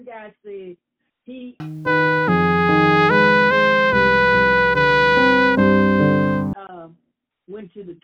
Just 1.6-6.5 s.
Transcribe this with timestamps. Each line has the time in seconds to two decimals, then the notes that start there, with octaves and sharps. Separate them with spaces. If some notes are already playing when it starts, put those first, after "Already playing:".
Already playing: D#3
1.86 D#3 B4
2.28 F2 G#4
2.69 D#3
3.10 G#3 B4
3.51 G#3 C5
3.92 C2 B4
4.34 C2
4.75 D3 B4
5.17 C4
5.57 G2 C5
5.99 D3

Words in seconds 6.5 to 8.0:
uh, went to the